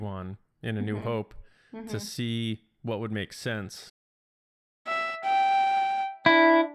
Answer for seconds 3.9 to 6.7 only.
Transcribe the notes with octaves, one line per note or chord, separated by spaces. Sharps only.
E5
G5
D4 E4